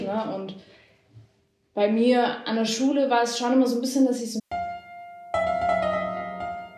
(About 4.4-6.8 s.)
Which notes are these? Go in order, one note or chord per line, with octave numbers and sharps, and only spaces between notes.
F5
E5
F5
F5
E5
D#5
E5
F5
F5